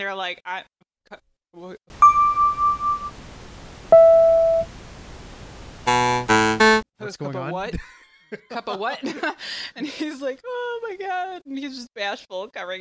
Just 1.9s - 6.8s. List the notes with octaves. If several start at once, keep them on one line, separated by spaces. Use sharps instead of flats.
D6
E5
B2
A2
A3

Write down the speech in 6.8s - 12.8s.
What's going on? What? cup of what? and he's like, oh my god, and he's just bashful, covering